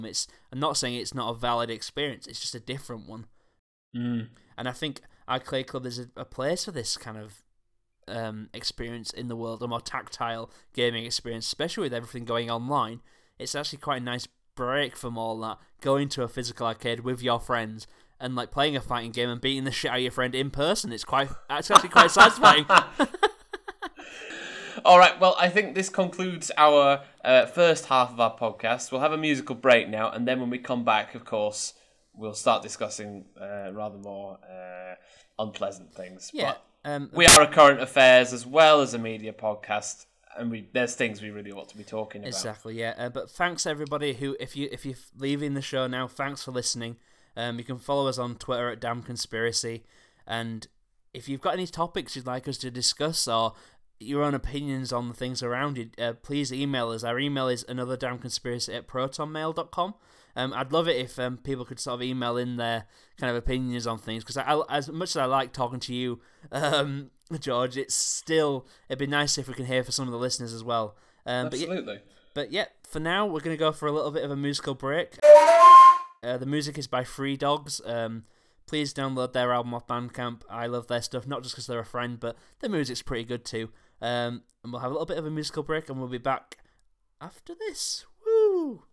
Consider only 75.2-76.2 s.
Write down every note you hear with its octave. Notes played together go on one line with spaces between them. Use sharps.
D5
A#5
E5
C6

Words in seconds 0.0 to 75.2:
It's I'm not saying it's not a valid experience. It's just a different one. Mm. And I think Arcade Club is a, a place for this kind of um, experience in the world, a more tactile gaming experience, especially with everything going online. It's actually quite a nice break from all that. Going to a physical arcade with your friends and like playing a fighting game and beating the shit out of your friend in person. It's quite, it's actually quite satisfying. All right, well, I think this concludes our uh, first half of our podcast. We'll have a musical break now, and then when we come back, of course, we'll start discussing uh, rather more uh, unpleasant things. Yeah, But um, we are a current affairs as well as a media podcast, and we there's things we really want to be talking about. Exactly, yeah. Uh, but thanks everybody who, if you if you're leaving the show now, thanks for listening. Um, you can follow us on Twitter at Damn Conspiracy, and if you've got any topics you'd like us to discuss or your own opinions on the things around you, uh, please email us. Our email is another damn conspiracy at protonmail.com. Um, I'd love it if um, people could sort of email in their kind of opinions on things because I, as much as I like talking to you, um, George, it's still it'd be nice if we can hear from some of the listeners as well. Um, but yeah, Absolutely. but yeah, for now we're gonna go for a little bit of a musical break.